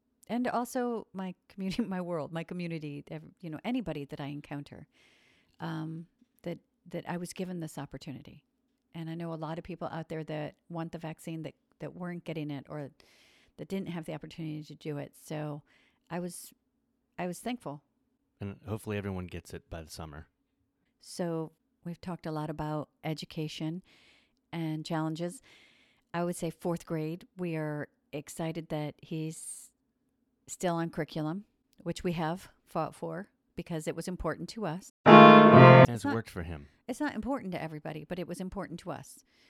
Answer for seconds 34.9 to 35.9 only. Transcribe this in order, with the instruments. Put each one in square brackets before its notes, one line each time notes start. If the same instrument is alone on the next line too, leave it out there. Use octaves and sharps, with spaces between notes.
[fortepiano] D#3 G#3 A3 [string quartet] F4
[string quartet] C3 F3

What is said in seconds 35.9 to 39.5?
And It's it's not- worked for him. It's not important to everybody, but it was important to us.